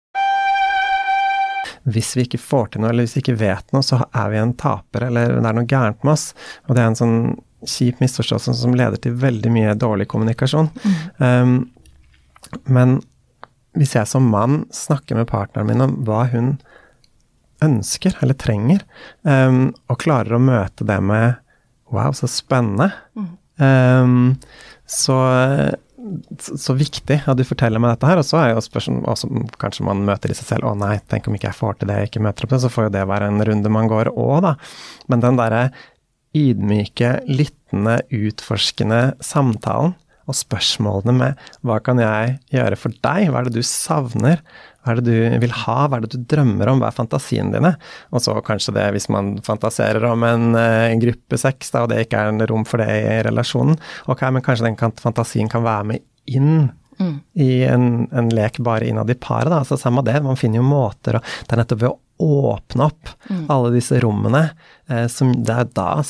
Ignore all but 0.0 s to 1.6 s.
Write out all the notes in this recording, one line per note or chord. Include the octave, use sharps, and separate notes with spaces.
G5
G5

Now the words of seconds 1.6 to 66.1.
hvis vi ikke får til noe, eller hvis vi ikke vet noe, så er vi en taper, eller det er noe gærent med oss. Og det er en sånn kjip misforståelse som leder til veldig mye dårlig kommunikasjon. Um, men hvis jeg som mann snakker med partneren min om hva hun ønsker eller trenger, um, og klarer å møte det med Wow, så spennende. Um, så, så, viktig at du forteller meg dette her. Og så er jo spørsmålet kanskje man møter i seg selv Å nei, tenk om ikke jeg får til det, jeg ikke møter opp til, så får jo det være en runde man går òg, da. Men den derre ydmyke, lyttende, utforskende samtalen og spørsmålene med hva kan jeg gjøre for deg, hva er det du savner, hva er det du vil ha, hva er det du drømmer om, hva er fantasien dine? Og så kanskje det, hvis man fantaserer om en, uh, gruppe sex, da, og det ikke er en rom for det i relasjonen, ok, men kanskje den kan, fantasien kan være med inn i en, en lek bare innad i paret, da. Altså samme det, man finner jo måter, og det er nettopp ved å åpne opp alle disse rommene, eh, som det er da